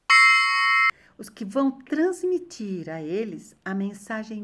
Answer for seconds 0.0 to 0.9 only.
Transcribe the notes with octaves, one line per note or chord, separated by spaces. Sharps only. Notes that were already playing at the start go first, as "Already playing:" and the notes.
C#6 E6 A#6 C7 C#7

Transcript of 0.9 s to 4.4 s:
os que vão transmitir a eles a mensagem